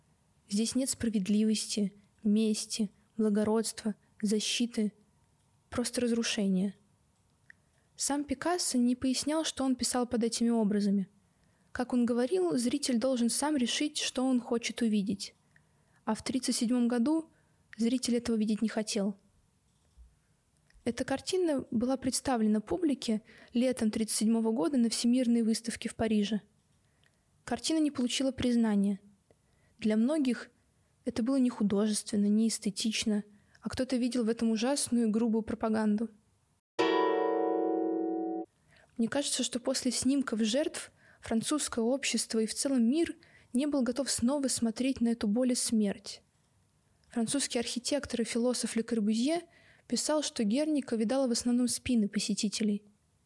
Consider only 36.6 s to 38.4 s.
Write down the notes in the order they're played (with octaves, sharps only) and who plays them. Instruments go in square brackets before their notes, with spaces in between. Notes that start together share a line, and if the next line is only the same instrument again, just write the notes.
[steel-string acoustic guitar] F#3 G3 E4 F#4 A4 A#4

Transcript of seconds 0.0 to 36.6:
Здесь нет справедливости, мести, благородства, защиты, просто разрушение. Сам Пикассо не пояснял, что он писал под этими образами. Как он говорил, зритель должен сам решить, что он хочет увидеть. А в 1937 году зритель этого видеть не хотел. Эта картина была представлена публике летом 1937 года на Всемирной выставке в Париже. Картина не получила признания. Для многих это было не художественно, не эстетично, а кто-то видел в этом ужасную и грубую пропаганду–